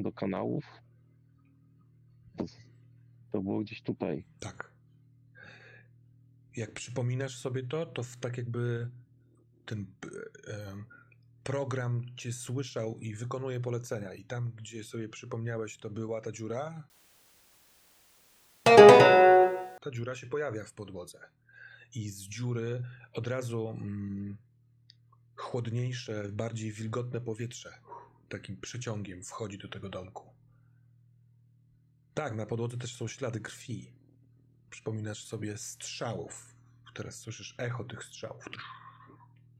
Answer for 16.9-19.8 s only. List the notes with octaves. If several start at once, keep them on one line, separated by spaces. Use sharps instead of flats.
A#3
G#3
B3
F#3